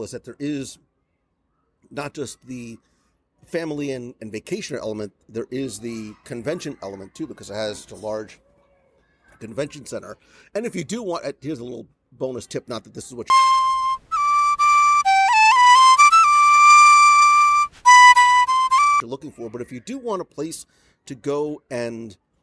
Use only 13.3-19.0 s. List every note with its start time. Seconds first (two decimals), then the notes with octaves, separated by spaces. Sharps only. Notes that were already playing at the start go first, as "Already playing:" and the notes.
Already playing: C6
14.12 E6
14.17 D6
14.59 D6
15.05 G5
15.29 B5
15.33 A5
15.52 C6
15.56 B5
15.75 C6
15.98 D6
16.11 E6
16.24 D6
17.86 B5
18.16 B5
18.48 C6
18.71 C6
18.78 D6